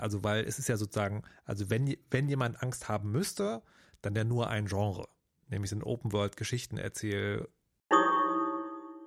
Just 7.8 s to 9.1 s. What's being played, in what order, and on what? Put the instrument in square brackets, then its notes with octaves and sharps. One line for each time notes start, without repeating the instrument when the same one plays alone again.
[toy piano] D#4 E4 G4 C#5 C#6 D#6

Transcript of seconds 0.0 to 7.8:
Also, weil es ist ja sozusagen, also wenn, wenn jemand Angst haben müsste, dann ja nur ein Genre. Nämlich so ein Open-World-Geschichten erzähl